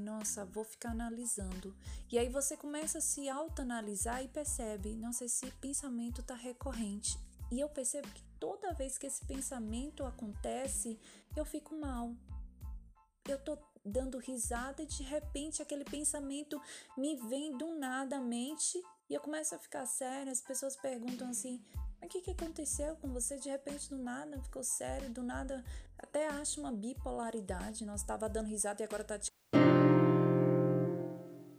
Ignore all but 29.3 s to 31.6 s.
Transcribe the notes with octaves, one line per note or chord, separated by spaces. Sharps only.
C3 F3 D4 D#4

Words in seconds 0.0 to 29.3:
nossa, vou ficar analisando. E aí você começa a se autoanalisar e percebe, nossa, esse pensamento está recorrente. E eu percebo que toda vez que esse pensamento acontece, eu fico mal. Eu tô dando risada e de repente aquele pensamento me vem do nada à mente e eu começo a ficar séria. As pessoas perguntam assim: mas o que, que aconteceu com você? De repente, do nada, ficou sério, do nada, até acho uma bipolaridade. Nós estava dando risada e agora tá de